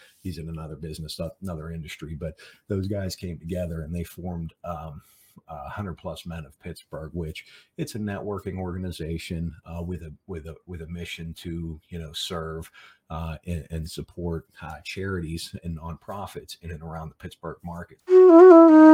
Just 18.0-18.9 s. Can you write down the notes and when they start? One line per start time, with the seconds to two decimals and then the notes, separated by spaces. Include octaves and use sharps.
18.09 F#4
18.29 E4
18.40 F#4
18.51 E4
18.69 D#4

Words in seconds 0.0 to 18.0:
he's in another business another industry but those guys came together and they formed um, uh, 100 plus men of Pittsburgh, which it's a networking organization uh, with a with a with a mission to you know serve uh, and, and, support uh, charities and nonprofits in and around the Pittsburgh market.